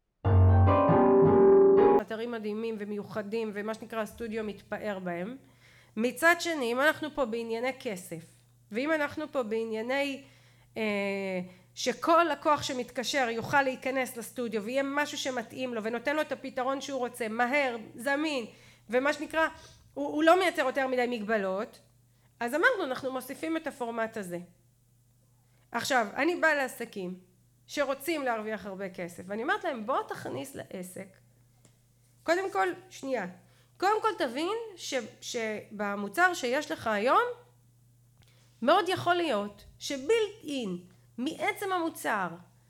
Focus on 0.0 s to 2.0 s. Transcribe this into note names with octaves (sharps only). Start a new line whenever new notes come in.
F#1 F#2 F5
C#5 G5
C#4 B4 C5 D5 D#5
F3 G3 G#3 B3 G4
F3 G3 G#3 A#3
C#4 F4 G#4 A#4 B4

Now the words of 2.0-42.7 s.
אתרים מדהימים ומיוחדים ומה שנקרא הסטודיו מתפאר בהם. מצד שני אם אנחנו פה בענייני כסף ואם אנחנו פה בענייני אה, שכל לקוח שמתקשר יוכל להיכנס לסטודיו ויהיה משהו שמתאים לו ונותן לו את הפתרון שהוא רוצה מהר זמין ומה שנקרא הוא, הוא לא מייצר יותר מדי מגבלות אז אמרנו אנחנו מוסיפים את הפורמט הזה. עכשיו אני באה לעסקים שרוצים להרוויח הרבה כסף ואני אומרת להם בוא תכניס לעסק. קודם כל שנייה. קודם כל תבין ש, שבמוצר שיש לך היום מאוד יכול להיות שבילט אין מעצם המוצר